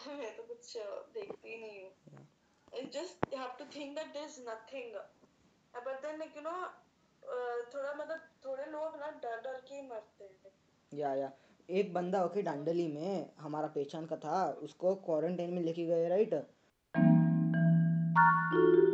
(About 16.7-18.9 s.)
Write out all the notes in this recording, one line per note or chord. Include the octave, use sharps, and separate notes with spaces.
E3 F#3 G3 A#3 C4 D#4
E3
A#5 C#6 F6 F#6 A6
D#4 F4 F#4 A4
G4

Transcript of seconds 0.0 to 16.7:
मैं तो कुछ uh, देखती नहीं हूँ it's just you have to think that there's nothing. Uh, but then like you know uh, थोड़ा मतलब थोड़े लोग ना डर डर के ही मरते हैं। या या। एक बंदा ओके डांडली में हमारा पहचान का था उसको क्वारंटाइन में लेके गए राइट